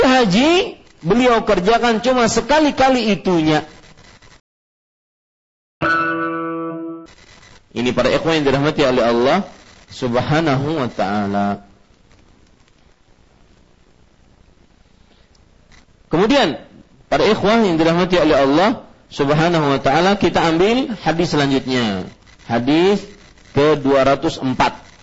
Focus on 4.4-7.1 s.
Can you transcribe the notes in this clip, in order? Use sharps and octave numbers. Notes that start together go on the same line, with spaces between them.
E3 D5 E6 F#6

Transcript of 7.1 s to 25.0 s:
ini para ikhwan yang dirahmati oleh Allah Subhanahu wa taala. Kemudian para ikhwah yang dirahmati oleh Allah Subhanahu wa taala kita ambil hadis selanjutnya. Hadis ke-204.